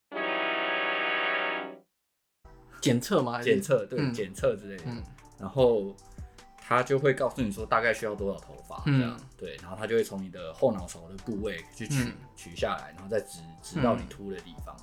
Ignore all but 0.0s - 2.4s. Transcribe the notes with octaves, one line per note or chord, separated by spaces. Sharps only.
E3 F#3 G3 C#4 D#4 E4